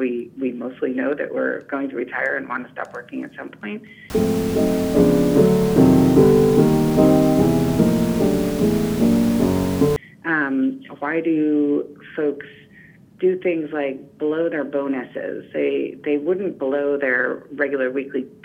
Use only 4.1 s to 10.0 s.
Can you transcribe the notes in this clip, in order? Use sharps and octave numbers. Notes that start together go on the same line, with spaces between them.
G#2 F3 A3 C4
F#3 A3 C4 D#4
C#3 F3 G#3 B3 D4
D3 F#3 A3
F2 C3 D#3 F#3
D3 G3 B3
D#3 G3 A#3
D#3 G3 C4 D#4
E2 C3 E3 G#3
A2 F3 A#3 D#4
C#3 F#3 A3 D4 G4
A2 E3 G#3 B3
A#2 F#3 A#3 D4
F#2 C#3 F#3
D3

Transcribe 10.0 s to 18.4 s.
Um, why do folks do things like blow their bonuses? They they wouldn't blow their regular weekly